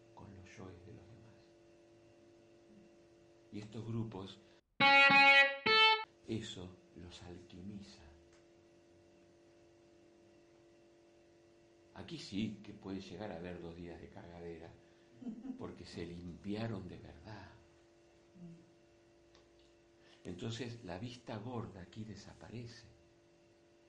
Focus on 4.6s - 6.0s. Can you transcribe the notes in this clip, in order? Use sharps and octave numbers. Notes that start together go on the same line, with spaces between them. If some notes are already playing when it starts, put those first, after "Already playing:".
C#4
C#4
A4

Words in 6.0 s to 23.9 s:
eso los alquimiza. Aquí sí que puede llegar a haber dos días de cagadera, porque se limpiaron de verdad. Entonces la vista gorda aquí desaparece.